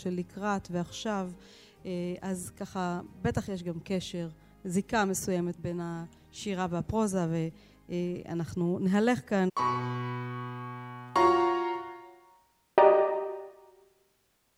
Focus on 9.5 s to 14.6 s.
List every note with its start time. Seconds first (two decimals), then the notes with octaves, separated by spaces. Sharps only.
9.57 B2 B5 C#6
11.16 F4 F#4 C#5 A#5 C#6
12.78 F#4 G4 D5 D#5 A#5